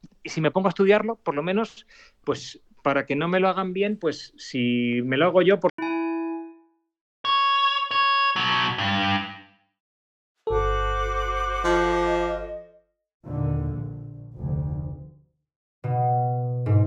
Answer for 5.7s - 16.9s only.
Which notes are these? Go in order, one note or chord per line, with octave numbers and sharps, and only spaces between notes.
E4 G#5
C#5
C#5
B2 F#3
G2
G1 F#4 A4 C5 D6
F3 D#5
D#2 A#2 D3
A#1
F1 D2
B2
G#2